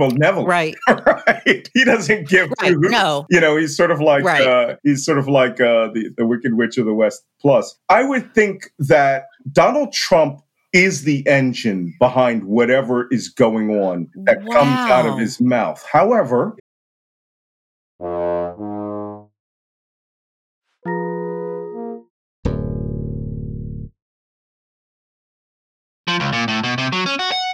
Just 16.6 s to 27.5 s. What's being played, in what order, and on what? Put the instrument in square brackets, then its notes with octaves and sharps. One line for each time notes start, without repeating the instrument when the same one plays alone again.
[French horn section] F2
G#2
[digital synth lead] F3 [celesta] F4 A#5 A#6 [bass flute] G#4 [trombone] B4
[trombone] A#3
[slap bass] D1 F#2
[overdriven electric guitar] F3
C#2
A#2
A2
B2
C3
F#3
C#4
F#4
F#5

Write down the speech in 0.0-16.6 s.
benevolent. right, right? He doesn't give right. No, You know, he's sort of like Right. uh, he's sort of like uh, the the Wicked Witch of the West Plus. I would think that Donald Trump is the engine behind whatever is going on that comes out of his mouth. However,